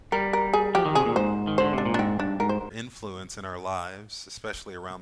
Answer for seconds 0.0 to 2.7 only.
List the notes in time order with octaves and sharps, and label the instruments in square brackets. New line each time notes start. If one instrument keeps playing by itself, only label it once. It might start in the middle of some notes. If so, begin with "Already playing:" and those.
[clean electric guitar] G3 [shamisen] A#4
[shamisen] A#4
G#4
[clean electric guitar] F3 [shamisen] G4
[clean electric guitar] D#3
[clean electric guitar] C3 [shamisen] G#4
[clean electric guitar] A#2
[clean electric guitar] G#2 [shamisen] C5
[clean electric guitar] D#3
[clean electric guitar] D3 [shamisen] C5
[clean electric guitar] C3 [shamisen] D4
[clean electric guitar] A#2
[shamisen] D4
[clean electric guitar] G#2 [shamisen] C4
[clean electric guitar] G2 [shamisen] D4
[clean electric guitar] G#2 [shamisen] A#4
[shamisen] C5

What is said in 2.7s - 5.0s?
influence in our lives, especially around